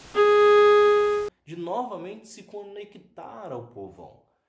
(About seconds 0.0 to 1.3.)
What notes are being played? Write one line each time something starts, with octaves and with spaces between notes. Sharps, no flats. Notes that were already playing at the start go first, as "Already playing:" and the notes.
G#4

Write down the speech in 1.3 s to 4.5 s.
de novamente se conectar ao povão.